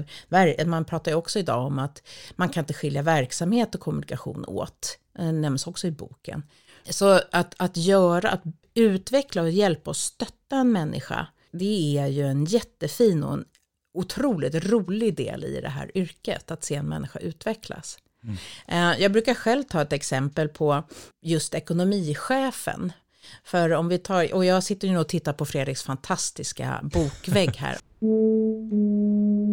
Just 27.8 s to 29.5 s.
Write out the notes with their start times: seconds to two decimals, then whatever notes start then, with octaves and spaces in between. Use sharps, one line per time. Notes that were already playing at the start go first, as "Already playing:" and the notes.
28.03 A3
28.72 G#3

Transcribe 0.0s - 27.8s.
Eller man pratar ju också idag om att man kan inte skilja verksamhet och kommunikation åt. Det nämns också i boken. Så att, att göra, att utveckla och hjälpa och stötta en människa, det är ju en jättefin och en otroligt rolig del i det här yrket, att se en människa utvecklas. Eh, Jag brukar själv ta ett exempel på just ekonomichefen. För om vi tar, och jag sitter ju och tittar på Fredriks fantastiska bokvägg här